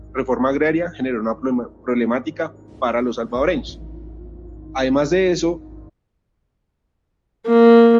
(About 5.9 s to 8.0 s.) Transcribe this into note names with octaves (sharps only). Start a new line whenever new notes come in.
A#3